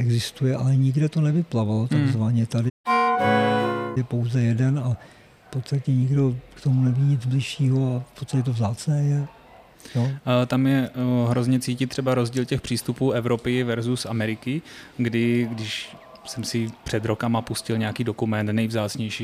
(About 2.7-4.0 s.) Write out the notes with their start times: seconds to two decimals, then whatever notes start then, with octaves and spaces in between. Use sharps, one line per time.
2.87 A#3 A#4 F#5 C6
3.19 A2 C#3 B4 C#5
3.60 F4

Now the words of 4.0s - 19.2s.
je pouze jeden a v podstatě nikdo k tomu neví nic bližšího a v podstatě to vzácné je. Jo. Tam je eh, hrozně cítit třeba rozdíl těch přístupů Evropy versus Ameriky, kdy když jsem si před rokama pustil nějaký dokument nejvzácnější